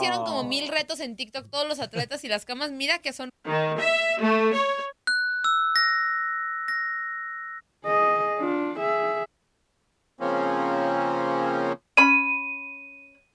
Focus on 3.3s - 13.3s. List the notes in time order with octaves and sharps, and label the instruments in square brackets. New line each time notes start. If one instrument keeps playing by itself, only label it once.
[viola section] D#3
E5
A3
C#5
[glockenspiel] F#6
E6
A#6
A#6
[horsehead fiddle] G#4 D#5
D4 F4
G#4 E5
[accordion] C#3 F3 A#3 C4 C#4
[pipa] C#4 B5 [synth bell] D#7